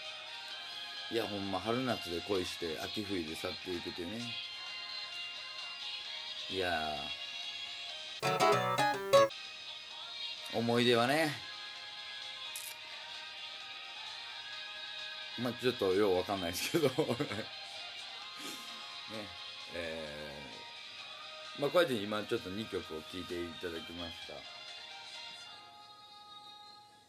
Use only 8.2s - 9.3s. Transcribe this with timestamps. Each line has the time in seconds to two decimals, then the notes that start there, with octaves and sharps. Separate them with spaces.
8.23 D#3 F#3 A3
8.40 G#3 E4 F#4 G#4
8.52 B2 F#3 D5
8.78 D4 D#5 G#5
8.94 G3
9.13 A2 C3 C#5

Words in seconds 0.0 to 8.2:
いやほんま春夏で恋して秋冬で去っていくというね。いや